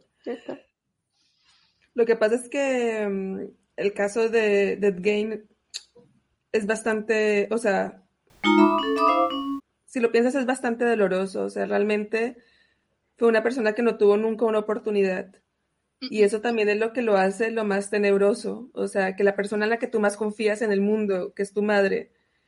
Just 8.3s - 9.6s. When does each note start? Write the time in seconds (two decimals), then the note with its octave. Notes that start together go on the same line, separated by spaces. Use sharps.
8.44 G#3 D#4 F4 A#5
8.58 E5 B5 D6 D#6
8.78 C#4 A4
8.96 D4 E5 B5 D6 D#6
9.07 E4 C5 F5 D6
9.31 C#4